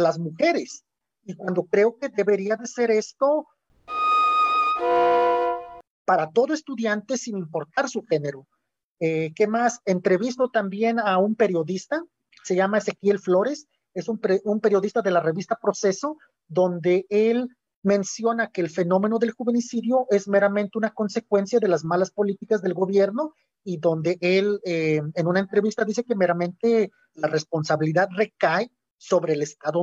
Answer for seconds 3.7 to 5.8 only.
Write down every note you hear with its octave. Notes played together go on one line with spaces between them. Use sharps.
D#6
F4 B4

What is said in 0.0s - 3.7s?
las mujeres. Y cuando creo que debería de ser esto